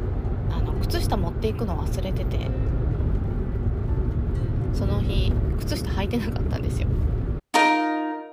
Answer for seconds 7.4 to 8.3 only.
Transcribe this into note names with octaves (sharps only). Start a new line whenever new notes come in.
D#4 F4 A#4 A#5